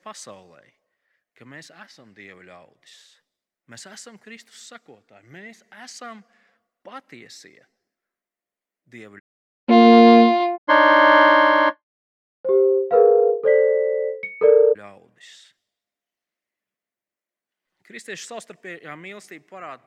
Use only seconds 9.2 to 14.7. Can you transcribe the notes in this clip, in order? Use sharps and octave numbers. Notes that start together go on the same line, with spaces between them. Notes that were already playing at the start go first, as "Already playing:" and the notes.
A#3 F4
D4 D#4 C#5 C6
G4 C5
G#4 A#4 B4 F5
A4 C5 D5 B6
C#7
A4 A#4 D5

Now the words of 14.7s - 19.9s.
ļaudis. Kristiešu savstarpējā mīlestība parāda